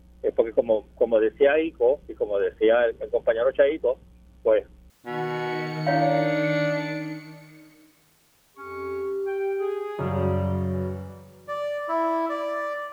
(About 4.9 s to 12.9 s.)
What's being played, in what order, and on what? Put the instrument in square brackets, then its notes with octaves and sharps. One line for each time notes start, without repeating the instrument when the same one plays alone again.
[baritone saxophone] B2 [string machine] D#3 C#7
[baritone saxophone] D4 [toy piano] E4 C#5 F5
[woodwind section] F2 C#4 C#6 [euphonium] G4
[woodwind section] G5
G#4
[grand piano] F#2 C#3 [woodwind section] G3 [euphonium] F#4
[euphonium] F#3
[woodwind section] E3 G3
[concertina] D5
E4
D5